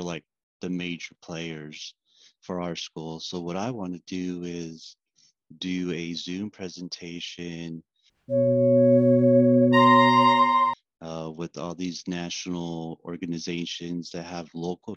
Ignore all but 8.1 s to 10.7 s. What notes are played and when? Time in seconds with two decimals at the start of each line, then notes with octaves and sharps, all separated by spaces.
8.30 B2 C#5
9.73 A#5 C6